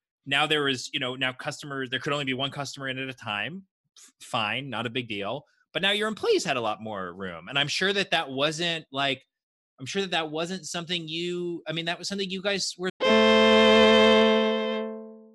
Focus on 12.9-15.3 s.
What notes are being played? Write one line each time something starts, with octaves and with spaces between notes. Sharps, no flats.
A3 C5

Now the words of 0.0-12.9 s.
now there was, you know, now customers, there could only be one customer in at a time. Fine, not a big deal. But now your employees had a lot more room. And I'm sure that that wasn't like, I'm sure that that wasn't something you, I mean, that was something you guys were